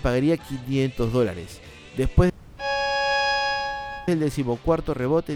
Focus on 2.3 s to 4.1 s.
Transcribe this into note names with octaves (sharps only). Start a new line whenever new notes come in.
C#5 G#5